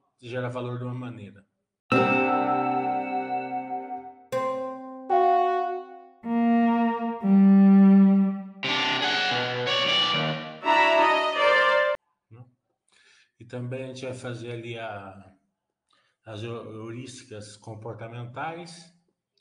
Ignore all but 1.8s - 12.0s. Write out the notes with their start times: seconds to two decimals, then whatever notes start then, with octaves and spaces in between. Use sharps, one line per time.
1.92 C3 G3 A#3 C4 D4 F#5 E6
4.32 C4
5.10 F#4 F5 G5
6.26 A#3
7.23 G3
8.64 C3 D4
9.02 G#4 F#5
9.31 B2
9.67 C#5 D5
9.85 B1 D5
10.14 D#2
10.63 D4 E4 F#4 E5 A#5 B5
11.02 D#5
11.37 A#4 C5 D5